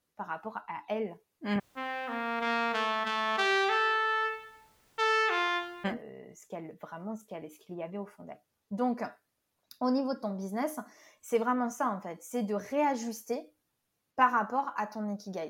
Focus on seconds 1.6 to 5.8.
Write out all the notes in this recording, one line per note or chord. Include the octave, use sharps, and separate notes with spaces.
C4
A#3
A#3
A3
A3
G4
A4
A4
F4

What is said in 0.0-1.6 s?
par rapport à elle, mhm.